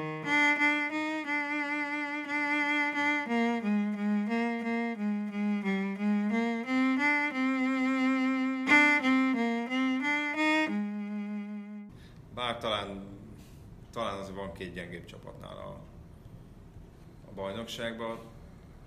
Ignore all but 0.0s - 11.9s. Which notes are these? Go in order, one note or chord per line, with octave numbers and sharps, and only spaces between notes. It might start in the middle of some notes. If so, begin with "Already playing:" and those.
Already playing: D#3
D4
D4
D#4
D4
D4
D4
A#3
G#3
G#3
A#3
A#3
G#3
G#3
G3
G#3
A#3
C4
D4
C4
D4
C4
A#3
C4
D4
D#4
G#3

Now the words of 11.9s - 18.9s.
Bár talán, talán az van két gyengébb csapatnál a, a bajnokságban.